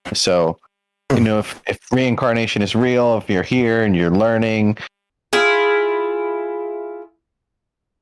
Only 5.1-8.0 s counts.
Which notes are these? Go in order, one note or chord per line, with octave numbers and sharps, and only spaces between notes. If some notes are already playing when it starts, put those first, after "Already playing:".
E4 F4 G#4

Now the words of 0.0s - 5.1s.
So you know if, if reincarnation is real if you're here and you're learning